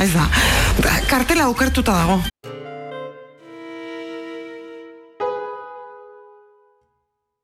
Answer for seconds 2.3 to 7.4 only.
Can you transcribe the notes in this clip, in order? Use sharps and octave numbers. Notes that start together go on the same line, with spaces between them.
D3 C4 D4 G#4
F5
C5
E4 A#4
G#4 B4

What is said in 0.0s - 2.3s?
ez da. Ba, Kartela okertuta dago.